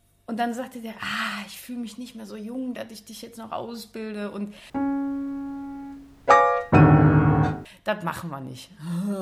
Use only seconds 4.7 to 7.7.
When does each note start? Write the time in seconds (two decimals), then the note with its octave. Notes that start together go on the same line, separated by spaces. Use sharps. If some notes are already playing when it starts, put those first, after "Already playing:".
4.74 C#4
6.27 B4 C#5 F5 G#5 D6 A#6
6.72 D#1 G#1 D#2 D3 D#3 D#7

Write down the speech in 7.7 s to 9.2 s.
das machen wir nicht.